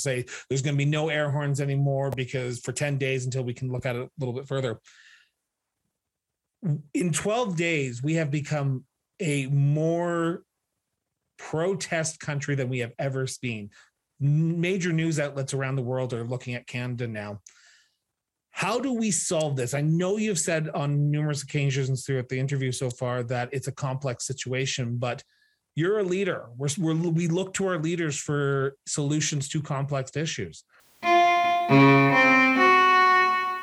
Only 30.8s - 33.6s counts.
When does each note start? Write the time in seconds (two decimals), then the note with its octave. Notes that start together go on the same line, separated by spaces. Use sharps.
31.03 F4
31.68 C#3
32.12 C4
32.59 F#4